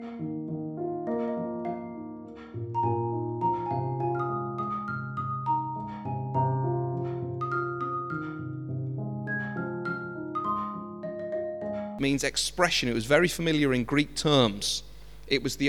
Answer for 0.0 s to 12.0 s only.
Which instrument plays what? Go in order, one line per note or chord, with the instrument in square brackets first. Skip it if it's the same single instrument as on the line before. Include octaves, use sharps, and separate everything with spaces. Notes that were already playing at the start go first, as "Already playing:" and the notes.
Already playing: [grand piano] A#3 [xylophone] F5
[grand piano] D#3
D#3
F4
[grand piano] A#3 [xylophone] D#5
[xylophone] D#5
[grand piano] F3
[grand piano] F3 [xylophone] F5
[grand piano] D#4
A#3
A#2
[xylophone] A#5
[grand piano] A#2 [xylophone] G#5
[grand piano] D#4
[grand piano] F3 [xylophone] A#5
[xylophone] G#5
[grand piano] C3 [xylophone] F5
[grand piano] F4 [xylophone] G#5
[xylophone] F6
D#6
[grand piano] G#3
[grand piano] G#3 [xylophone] D#6
[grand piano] C3 [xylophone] F6
[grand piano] C3 [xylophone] D#6
[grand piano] D#4 [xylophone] A#5
[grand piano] G#3
[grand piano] C3 [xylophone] G#5
[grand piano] C3 [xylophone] A#5
[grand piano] F4
F3
C3
[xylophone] D#6
[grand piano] F4 [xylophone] F6
[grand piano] C4 [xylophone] D#6
[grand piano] D#3 [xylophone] F6
[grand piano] C3
C3
G#3
[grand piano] G#3 [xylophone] G#6
[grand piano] F3 [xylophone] F6
[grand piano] F3 [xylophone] F6
[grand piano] D#4
[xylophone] D#6
[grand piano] G#3 [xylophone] C6
[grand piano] F3
[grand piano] F3 [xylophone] D#5
[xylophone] D#5
[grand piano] F4 [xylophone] D#5
[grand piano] G#3 [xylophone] D#5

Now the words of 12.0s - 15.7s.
means expression. It was very familiar in Greek terms. It was the